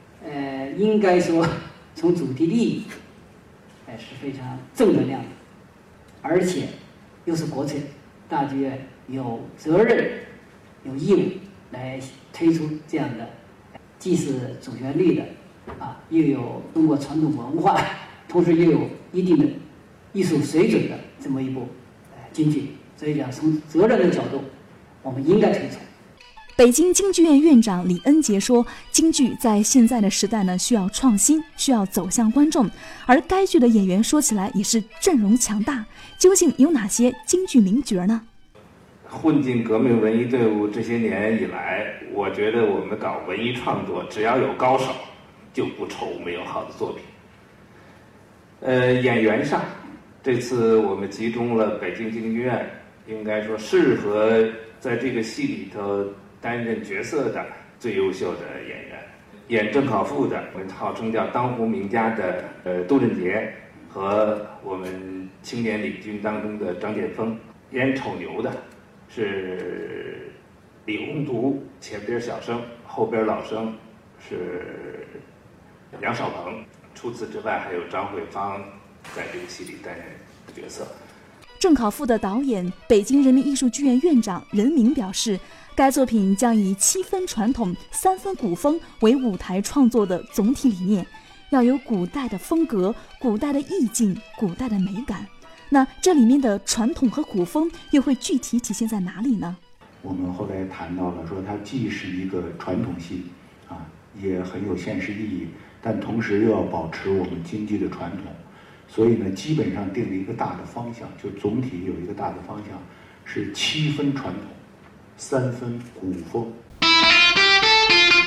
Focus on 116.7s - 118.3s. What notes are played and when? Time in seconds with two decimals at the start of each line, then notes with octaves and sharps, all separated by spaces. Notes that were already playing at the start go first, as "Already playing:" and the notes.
116.83 E4
117.03 E4
117.10 F4
117.37 G4
117.64 A4
117.90 F4
118.11 F4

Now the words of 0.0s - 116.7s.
呃，应该说从主题利益，哎是非常正能量的，而且又是国粹，大剧院有责任、有义务。来推出这样的，既是主旋律的，啊，又有中国传统文化，同时又有一定的艺术水准的这么一部京剧，所以讲从责任的角度，我们应该推崇。北京京剧院院长李恩杰说：“京剧在现在的时代呢，需要创新，需要走向观众。而该剧的演员说起来也是阵容强大，究竟有哪些京剧名角呢？”混进革命文艺队伍这些年以来，我觉得我们搞文艺创作，只要有高手，就不愁没有好的作品。呃，演员上，这次我们集中了北京京剧院，应该说适合在这个戏里头担任角色的最优秀的演员。演郑考赋的，我们号称叫当红名家的呃杜振杰，和我们青年领军当中的张建峰。演丑牛的。是李宏图，前边小生，后边老生，是杨少鹏。除此之外，还有张慧芳在这个戏里担任角色。郑考赋的导演，北京人民艺术剧院院长任明表示，该作品将以七分传统、三分古风为舞台创作的总体理念，要有古代的风格、古代的意境、古代的美感。那这里面的传统和古风又会具体体现在哪里呢？我们后来谈到了，说它既是一个传统戏，啊，也很有现实意义，但同时又要保持我们京剧的传统，所以呢，基本上定了一个大的方向，就总体有一个大的方向，是七分传统，三分古风，